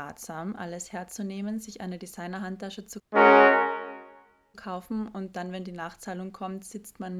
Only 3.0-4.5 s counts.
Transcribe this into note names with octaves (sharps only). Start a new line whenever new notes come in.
G#3 C#4 F#4 A#4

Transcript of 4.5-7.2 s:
kaufen und dann, wenn die Nachzahlung kommt, sitzt man